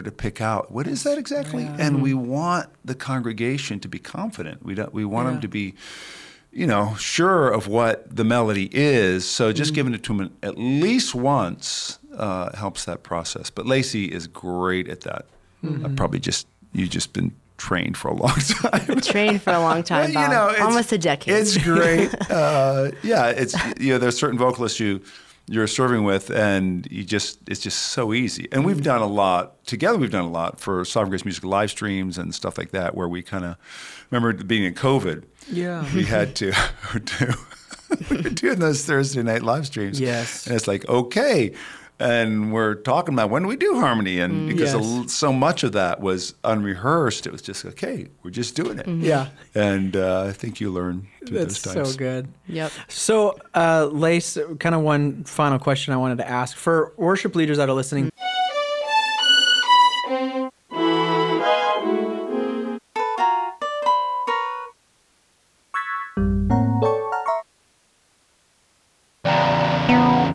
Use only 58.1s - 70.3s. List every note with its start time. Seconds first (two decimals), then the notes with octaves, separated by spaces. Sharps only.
58.20 F#5
58.52 D5
58.86 A5
59.21 F#6
59.66 B5
60.07 C4
60.75 E3 E4 F#4 A4 B5
61.42 B4 D#5 F5 G#5 C6
61.80 G#3 A3 E4 F#4
62.30 A#3 C4 G#4
62.96 A4 B4
63.18 F4 F#4 G#5 A#5
63.62 D5
63.82 C5 B5
64.27 A#4 B4 C#5
65.74 C#6 E6 F#6 G#6 A6 B6
66.17 G#1 F2 G3
66.50 A2 A#3 C4 C#5 F#5 A#5
66.82 A4 C#5 D5 G5 A5 C#6
67.12 F#5 A5 A#5 F6
67.26 E5 A#5 C6 C#6
69.25 E2 C#3 D5 G5 A#5
69.89 B3 A#5